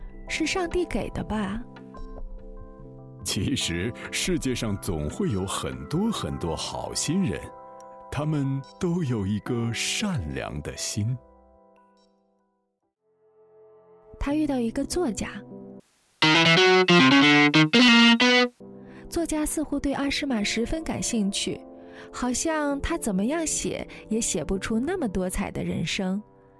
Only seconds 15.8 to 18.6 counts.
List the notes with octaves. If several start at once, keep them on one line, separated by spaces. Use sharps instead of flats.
D#3
E3
E3
F#3
F3
C3
C#3
D3
D#3
A#3
B3
A#3
B3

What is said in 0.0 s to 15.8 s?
：“是上帝给的吧。”其实世界上总会有很多很多好心人，他们都有一个善良的心。他遇到一个作家，